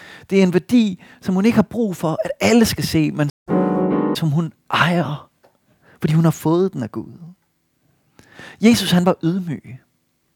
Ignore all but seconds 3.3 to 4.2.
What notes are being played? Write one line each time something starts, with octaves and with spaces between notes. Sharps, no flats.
D#3 F#3 G#3 B3 D4 F#4
D#3 G#3 B3 D4 F#4